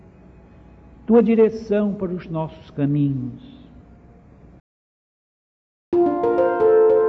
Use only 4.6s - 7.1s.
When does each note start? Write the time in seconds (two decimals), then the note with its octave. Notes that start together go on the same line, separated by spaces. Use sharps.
5.93 F4
6.06 D4
6.23 A#4
6.38 C5
6.60 A4
6.90 C5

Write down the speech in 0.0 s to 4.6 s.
tua direção para os nossos caminhos